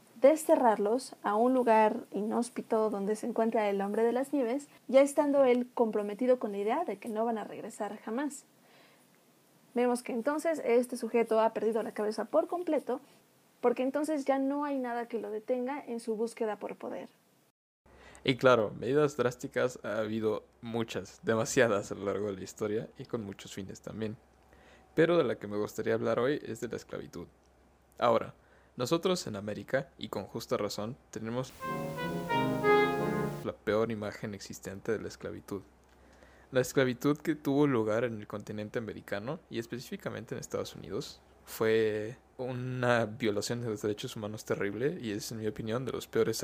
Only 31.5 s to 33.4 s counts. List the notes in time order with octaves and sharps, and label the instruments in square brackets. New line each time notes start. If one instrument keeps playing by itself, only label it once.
[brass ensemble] D#2 C#3 F#3 C5
E2 C#3 F3 B4
C2 C3 D#3 G#3 A#4
F2 D3 F3 G#4
D2 D3 F3 G#3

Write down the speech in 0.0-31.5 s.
desterrarlos a un lugar inhóspito donde se encuentra el hombre de las nieves, ya estando él comprometido con la idea de que no van a regresar jamás. Vemos que entonces este sujeto ha perdido la cabeza por completo porque entonces ya no hay nada que lo detenga en su búsqueda por poder. Y claro, medidas drásticas ha habido muchas, demasiadas a lo largo de la historia y con muchos fines también. Pero de la que me gustaría hablar hoy es de la esclavitud. Ahora, nosotros en América, y con justa razón, tenemos